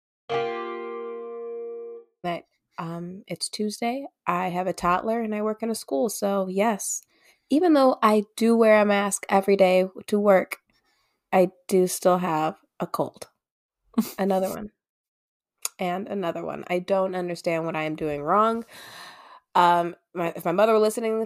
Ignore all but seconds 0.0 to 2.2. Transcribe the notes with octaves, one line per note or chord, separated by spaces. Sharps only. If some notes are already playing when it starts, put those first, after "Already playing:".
A#3 F4 G4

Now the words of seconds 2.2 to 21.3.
that um, it's Tuesday. I have a toddler and I work in a school. So, yes, even though I do wear a mask every day to work, I do still have a cold. another one. And another one. I don't understand what I am doing wrong. Um, my, if my mother were listening